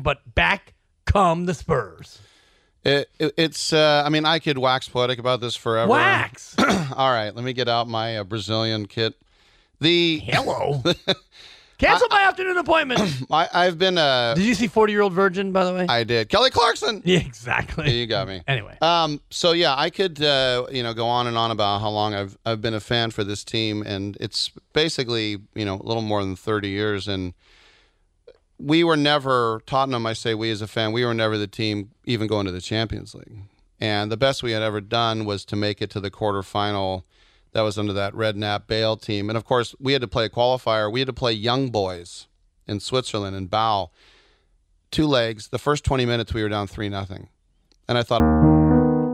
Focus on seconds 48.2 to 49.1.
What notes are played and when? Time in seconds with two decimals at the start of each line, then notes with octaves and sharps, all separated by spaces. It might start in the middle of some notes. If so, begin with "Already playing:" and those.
Already playing: D#2
48.42 D#3
48.71 B3